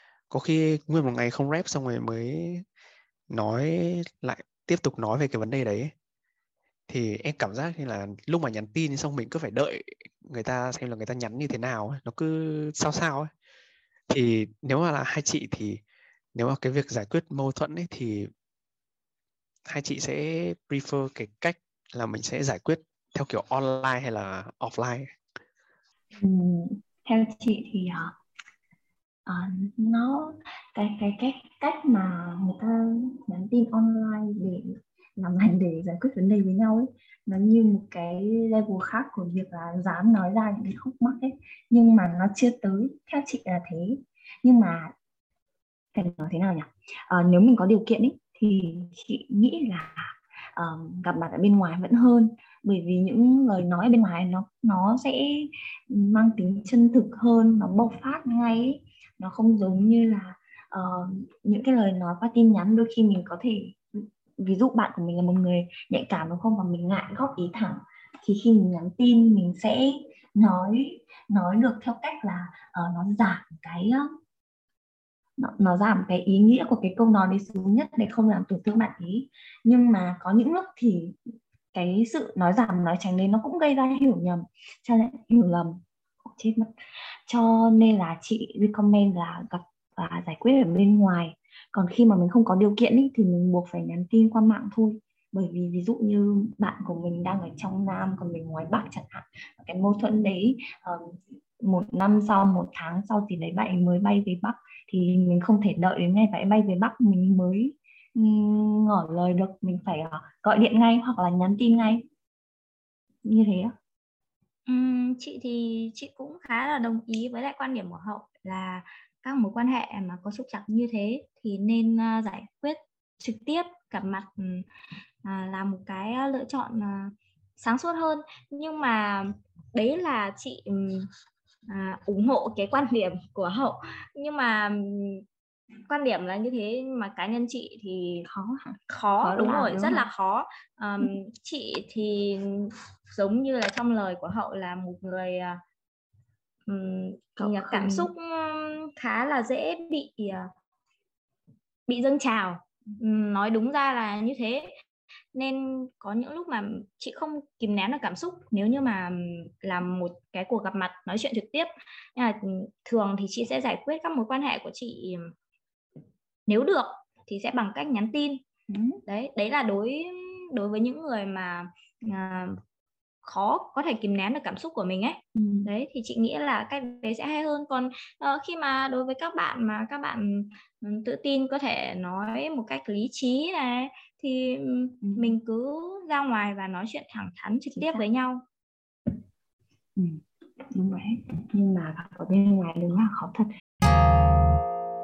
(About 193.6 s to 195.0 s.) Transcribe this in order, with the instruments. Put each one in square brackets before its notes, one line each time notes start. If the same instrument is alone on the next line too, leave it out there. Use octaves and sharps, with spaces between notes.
[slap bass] D#2 C#3 F#3 [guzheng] F3 A#3 G#4